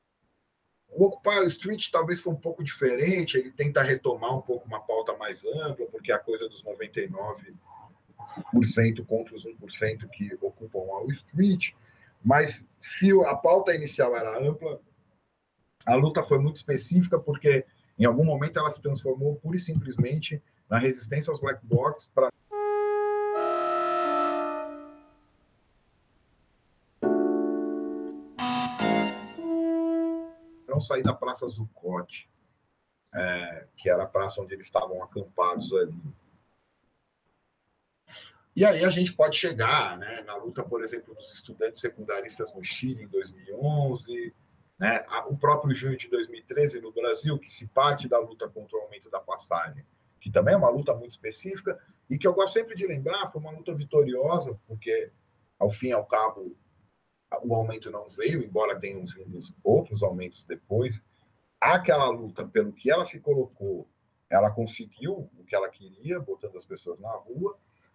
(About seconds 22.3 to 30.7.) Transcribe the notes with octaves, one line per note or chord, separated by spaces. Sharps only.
G#4
F4 D#5 E5
D4
A3 D4 F4 F#4
D#2 B2 B3
A1 E2 G#3 F#4 F5 A#5
E4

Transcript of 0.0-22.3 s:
O Occupy Street talvez foi um pouco diferente, ele tenta retomar um pouco uma pauta mais ampla, porque é a coisa dos 99% contra os 1% que ocupam Wall Street, mas se a pauta inicial era ampla, a luta foi muito específica, porque em algum momento ela se transformou pura e simplesmente na resistência aos black blocs para